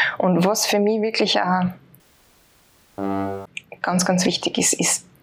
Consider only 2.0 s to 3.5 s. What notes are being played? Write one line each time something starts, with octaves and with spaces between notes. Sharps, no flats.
G2